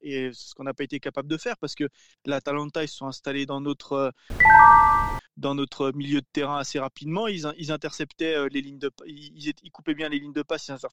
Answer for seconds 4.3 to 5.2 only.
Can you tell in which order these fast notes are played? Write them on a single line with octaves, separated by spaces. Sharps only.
B6 A5 G6 A#5 D6